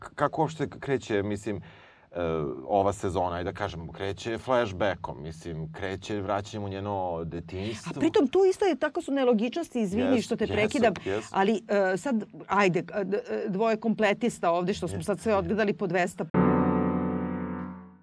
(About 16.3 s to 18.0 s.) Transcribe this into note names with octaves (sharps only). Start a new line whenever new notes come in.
F2 D3 F#3 B3